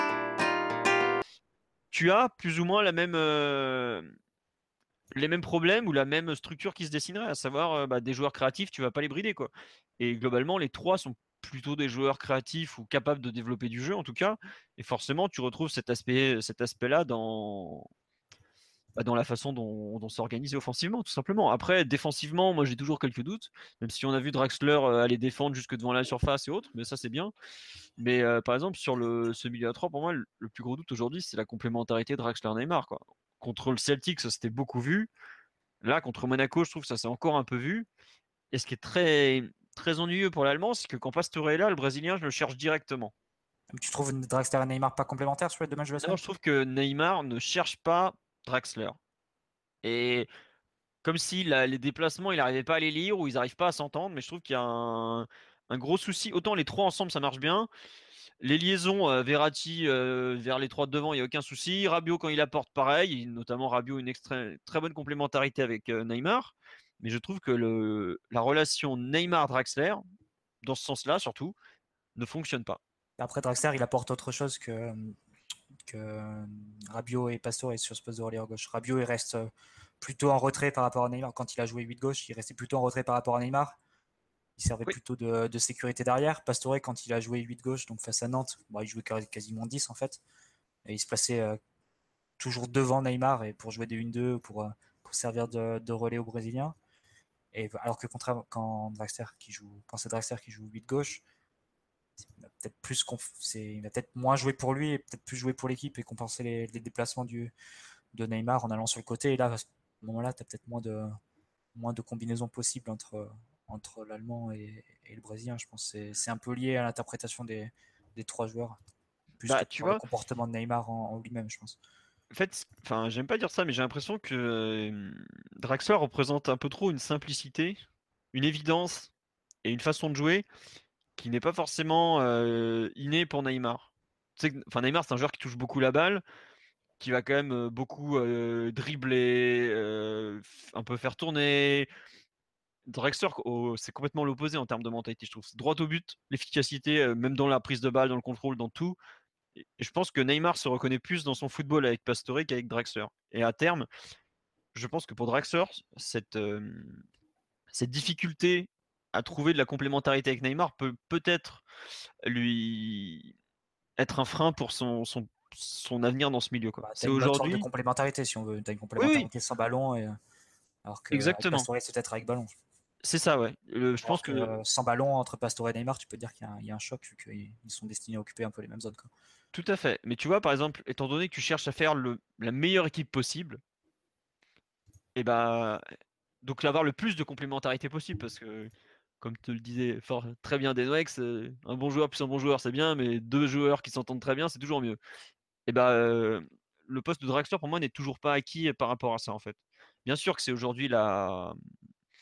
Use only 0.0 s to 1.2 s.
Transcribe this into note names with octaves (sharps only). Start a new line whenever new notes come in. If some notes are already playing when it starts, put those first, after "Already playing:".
Already playing: G3 D4 E4
A#2
G3 D#4 F4
A#2
F4 G4
B3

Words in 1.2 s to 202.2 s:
Tu as plus ou moins euh, les mêmes problèmes ou la même structure qui se dessinerait, à savoir euh, bah, des joueurs créatifs, tu vas pas les brider quoi. Et globalement, les trois sont plutôt des joueurs créatifs ou capables de développer du jeu en tout cas. Et forcément, tu retrouves cet aspect, cet aspect-là dans bah, dans la façon dont, on s'organise offensivement, tout simplement. Après, défensivement, moi j'ai toujours quelques doutes, même si on a vu Draxler euh, aller défendre jusque devant la surface et autres, mais ça c'est bien. Mais euh, par exemple, sur le, ce milieu à 3, pour moi, le, plus gros doute aujourd'hui, c'est la complémentarité Draxler-Neymar. Contre le Celtic, ça s'était beaucoup vu. Là, contre Monaco, je trouve que ça s'est encore un peu vu. Et ce qui est très, très ennuyeux pour l'Allemand, c'est que quand Pastore est là, le Brésilien, je le cherche directement. Tu trouves Draxler et Neymar pas complémentaires sur les deux matchs de la semaine Je trouve que Neymar ne cherche pas Draxler. Et comme si les déplacements, il n'arrivait pas à les lire ou ils n'arrivent pas à s'entendre, mais je trouve qu'il y a un, gros souci. Autant les trois ensemble, ça marche bien. Les liaisons euh, Verratti euh, vers les trois de devant, il n'y a aucun souci. Rabiot, quand il apporte, pareil. Notamment Rabiot, une très bonne complémentarité avec euh, Neymar mais je trouve que le, la relation Neymar-Draxler, dans ce sens-là surtout, ne fonctionne pas. Après, Draxler, il apporte autre chose que, que Rabiot et Pastore sur ce poste de relayeur gauche. Rabiot, il reste plutôt en retrait par rapport à Neymar. Quand il a joué 8 gauche, il restait plutôt en retrait par rapport à Neymar. Il servait plutôt de, de, sécurité derrière. Pastore, quand il a joué 8 gauche, donc face à Nantes, il jouait quasiment 10 en fait. Et il se plaçait euh, toujours devant Neymar et pour jouer des 1-2, pour, euh, pour servir de, de relais aux Brésiliens. Et alors que contrairement quand Draxler qui joue, quand c'est Draxler qui joue 8 gauche, il va peut-être plus il va peut-être moins jouer pour lui et peut-être plus jouer pour l'équipe et compenser les, déplacements du de Neymar en allant sur le côté. Et là, à ce moment-là, tu as peut-être moins de moins de combinaisons possibles entre entre l'allemand et, le brésilien. Je pense c'est un peu lié à l'interprétation des, des trois joueurs, plus bah, que tu vois, le comportement de Neymar en lui-même, je pense en fait, enfin, j'aime pas dire ça, mais j'ai l'impression que euh, Draxler représente un peu trop une simplicité, une évidence et une façon de jouer qui n'est pas forcément euh, innée pour Neymar. Enfin, Neymar, c'est un joueur qui touche beaucoup la balle. qui va quand même beaucoup dribbler, un peu faire tourner. Drexler, c'est complètement l'opposé en termes de mentalité, je trouve. Droit au but, l'efficacité, même dans la prise de balle, dans le contrôle, dans tout. Je pense que Neymar se reconnaît plus dans son football avec Pastore qu'avec Drexler. Et à terme, je pense que pour Drexler, cette, cette difficulté à trouver de la complémentarité avec Neymar peut peut-être lui être un frein pour son, son, son avenir dans ce milieu. Quoi. Bah, c'est aujourd'hui. une complémentarité si on veut. Tu as une complémentarité sans ballon. Et... Alors que Exactement. c'est peut-être avec ballon. C'est ça, ouais. je pense que, euh, sans ballon entre Pastore et Neymar, tu peux dire qu'il y, a un choc vu qu'ils sont destinés à occuper un peu les mêmes zones. Quoi. Tout à fait. Mais tu vois, par exemple, étant donné que tu cherches à faire le, la meilleure équipe possible, et eh ben, donc avoir le plus de complémentarité possible parce que comme te le disais fort, très bien Denoex, euh, un bon joueur plus un bon joueur, c'est bien, mais deux joueurs qui s'entendent très bien, c'est toujours mieux. Et ben, euh, le poste de Dragster pour moi n'est toujours pas acquis par rapport à ça en fait. Bien sûr que c'est aujourd'hui la,